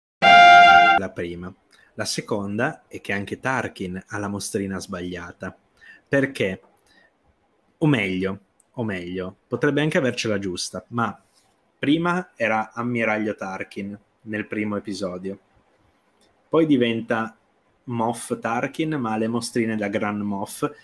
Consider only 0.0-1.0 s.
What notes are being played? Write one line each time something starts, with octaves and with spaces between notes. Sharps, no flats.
F5 G5